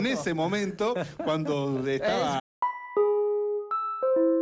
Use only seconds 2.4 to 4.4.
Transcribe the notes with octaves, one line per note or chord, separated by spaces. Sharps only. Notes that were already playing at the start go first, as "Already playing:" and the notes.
B5
G#4
E6
C5
E4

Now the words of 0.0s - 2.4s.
en ese momento cuando Eh, estaba...